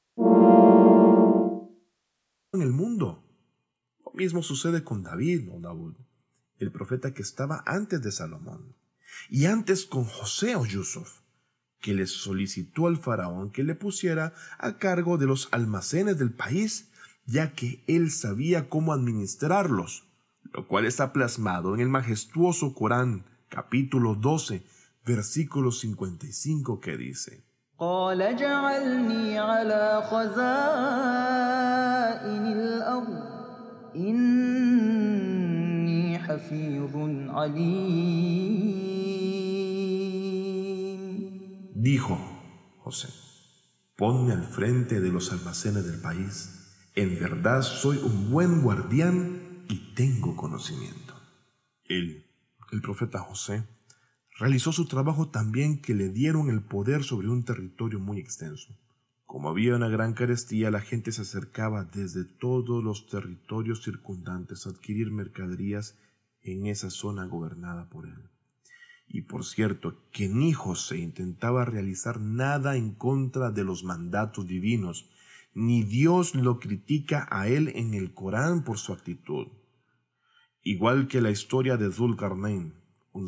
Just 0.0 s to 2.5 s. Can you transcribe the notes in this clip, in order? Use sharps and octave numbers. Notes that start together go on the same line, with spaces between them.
F#3 G3 A3 A#3 E4 F4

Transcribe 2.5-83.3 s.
en el mundo mismo sucede con David, o Daud, el profeta que estaba antes de Salomón, y antes con José o Yusuf, que le solicitó al faraón que le pusiera a cargo de los almacenes del país, ya que él sabía cómo administrarlos, lo cual está plasmado en el majestuoso Corán, capítulo 12, versículo 55, que dice, Dijo José, ponme al frente de los almacenes del país. En verdad soy un buen guardián y tengo conocimiento. El profeta José, realizó su trabajo también que le dieron el poder sobre un territorio muy extenso. Como había una gran carestía, la gente se acercaba desde todos los territorios circundantes a adquirir mercaderías en esa zona gobernada por él. Y por cierto, que ni José intentaba realizar nada en contra de los mandatos divinos, ni Dios lo critica a él en el Corán por su actitud. Igual que la historia de Zulkarnain, un